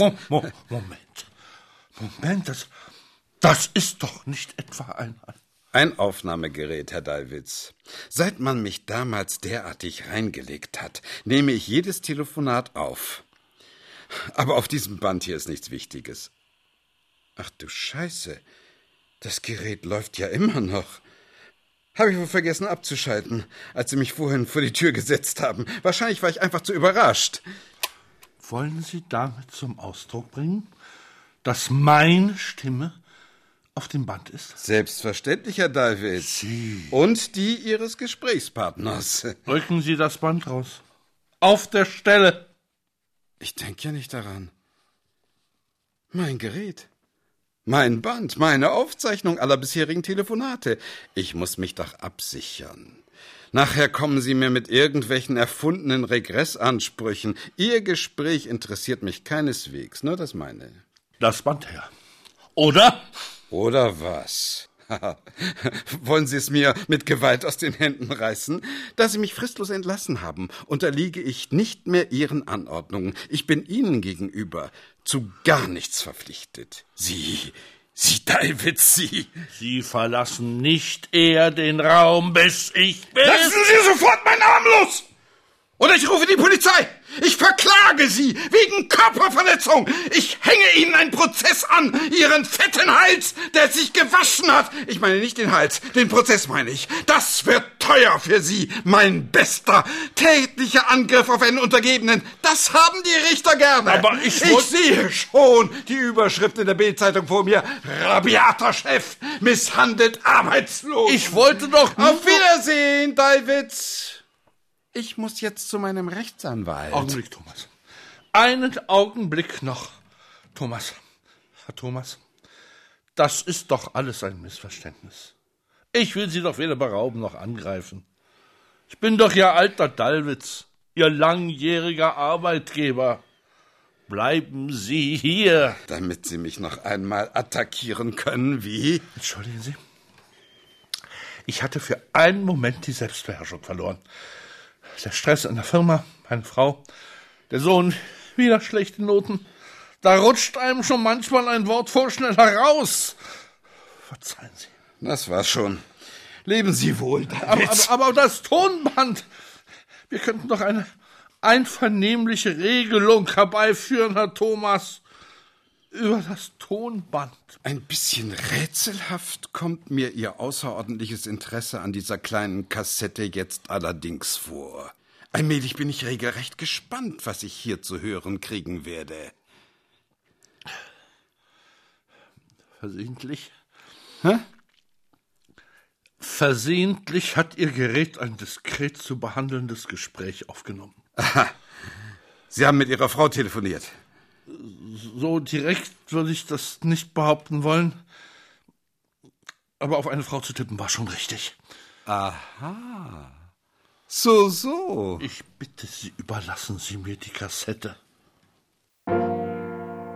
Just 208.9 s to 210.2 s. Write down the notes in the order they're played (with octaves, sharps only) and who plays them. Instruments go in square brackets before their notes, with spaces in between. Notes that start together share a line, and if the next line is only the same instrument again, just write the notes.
[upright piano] G2 F3 A#3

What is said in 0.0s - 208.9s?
Mo Mo Moment. Moment, das, das ist doch nicht etwa ein, ein Aufnahmegerät, Herr Dallwitz. Seit man mich damals derartig reingelegt hat, nehme ich jedes Telefonat auf. Aber auf diesem Band hier ist nichts Wichtiges. Ach du Scheiße. Das Gerät läuft ja immer noch. Habe ich wohl vergessen abzuschalten, als Sie mich vorhin vor die Tür gesetzt haben. Wahrscheinlich war ich einfach zu überrascht. Wollen Sie damit zum Ausdruck bringen, dass meine Stimme auf dem Band ist? Selbstverständlich, Herr Dallwitz. Sie. Und die Ihres Gesprächspartners. Rücken Sie das Band raus. Auf der Stelle. Ich denke ja nicht daran. Mein Gerät. Mein Band, meine Aufzeichnung aller bisherigen Telefonate. Ich muss mich doch absichern. Nachher kommen Sie mir mit irgendwelchen erfundenen Regressansprüchen. Ihr Gespräch interessiert mich keineswegs, nur das meine. Das Band her. Oder? Oder was? Wollen Sie es mir mit Gewalt aus den Händen reißen? Da Sie mich fristlos entlassen haben, unterliege ich nicht mehr Ihren Anordnungen. Ich bin Ihnen gegenüber zu gar nichts verpflichtet. Sie, Sie, David, Sie. Sie verlassen nicht eher den Raum, bis ich bin. Lassen Sie sofort meinen Arm los! Oder ich rufe die Polizei! Ich verklage Sie wegen Körperverletzung! Ich hänge Ihnen einen Prozess an! Ihren fetten Hals, der sich gewaschen hat! Ich meine nicht den Hals, den Prozess meine ich. Das wird teuer für Sie, mein Bester! Tätlicher Angriff auf einen Untergebenen, das haben die Richter gerne! Aber ich Ich sehe schon die Überschrift in der Bildzeitung vor mir. Rabiater Chef, misshandelt arbeitslos! Ich wollte doch nur- Auf Wiedersehen, Davids! Ich muss jetzt zu meinem Rechtsanwalt. Augenblick, Thomas. Einen Augenblick noch. Thomas, Herr Thomas, das ist doch alles ein Missverständnis. Ich will Sie doch weder berauben noch angreifen. Ich bin doch Ihr alter Dallwitz, Ihr langjähriger Arbeitgeber. Bleiben Sie hier. Damit Sie mich noch einmal attackieren können, wie? Entschuldigen Sie. Ich hatte für einen Moment die Selbstbeherrschung verloren. Der Stress in der Firma, meine Frau, der Sohn, wieder schlechte Noten. Da rutscht einem schon manchmal ein Wort vorschnell heraus. Verzeihen Sie. Das war's schon. Leben Sie wohl, Aber, David. aber, aber das Tonband. Wir könnten doch eine einvernehmliche Regelung herbeiführen, Herr Thomas. Über das Tonband. Ein bisschen rätselhaft kommt mir Ihr außerordentliches Interesse an dieser kleinen Kassette jetzt allerdings vor. Allmählich bin ich regelrecht gespannt, was ich hier zu hören kriegen werde. Versehentlich? Hä? Versehentlich hat Ihr Gerät ein diskret zu behandelndes Gespräch aufgenommen. Sie haben mit Ihrer Frau telefoniert. So direkt würde ich das nicht behaupten wollen. Aber auf eine Frau zu tippen war schon richtig. So, so. Ich bitte Sie, überlassen Sie mir die Kassette.